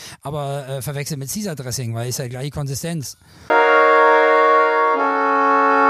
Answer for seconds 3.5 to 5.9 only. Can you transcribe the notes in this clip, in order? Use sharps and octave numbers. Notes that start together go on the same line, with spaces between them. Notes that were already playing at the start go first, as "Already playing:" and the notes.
Already playing: D#4 F#4 A#4 C#5 F5
C#4 F#4 A4